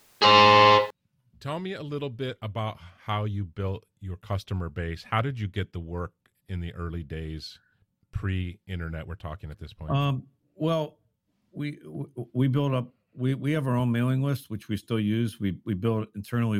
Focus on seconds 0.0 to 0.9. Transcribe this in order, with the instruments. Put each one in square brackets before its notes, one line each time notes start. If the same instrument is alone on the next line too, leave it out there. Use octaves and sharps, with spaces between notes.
[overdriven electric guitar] G#4 C5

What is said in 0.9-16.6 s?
tell me a little bit about how you built your customer base. How did you get the work in the early days, pre-internet? We're talking at this point. Um, well, we we build up. We, we have our own mailing list, which we still use. We we build internally.